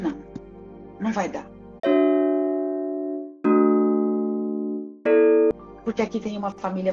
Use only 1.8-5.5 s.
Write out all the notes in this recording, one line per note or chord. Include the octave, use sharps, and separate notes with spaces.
D4 F#4 C#5 E5
A3 D4 F#4
B3 E4 A4 D5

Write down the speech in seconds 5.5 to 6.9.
Porque aqui tem uma família